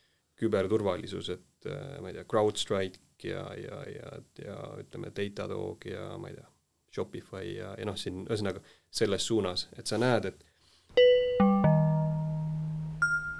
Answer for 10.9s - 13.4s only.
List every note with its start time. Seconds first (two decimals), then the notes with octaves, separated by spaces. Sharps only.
10.97 B4
11.40 G3
11.64 D#3
13.02 F6